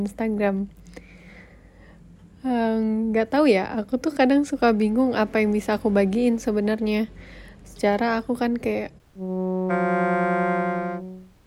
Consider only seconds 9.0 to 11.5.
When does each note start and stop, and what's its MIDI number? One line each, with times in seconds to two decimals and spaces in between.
9.18 11.28 54
9.70 10.96 53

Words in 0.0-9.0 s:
Instagram. Nggak um, tahu ya, aku tuh kadang suka bingung apa yang bisa aku bagiin sebenarnya. Secara aku kan kayak